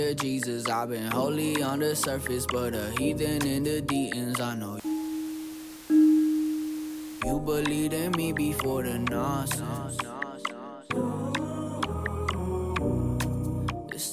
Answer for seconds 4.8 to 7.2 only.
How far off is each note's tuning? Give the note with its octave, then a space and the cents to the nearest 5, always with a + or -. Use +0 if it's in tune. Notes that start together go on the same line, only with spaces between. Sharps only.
D#4 +15
D#4 -10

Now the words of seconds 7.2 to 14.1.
you believed in me before the nonsense. It's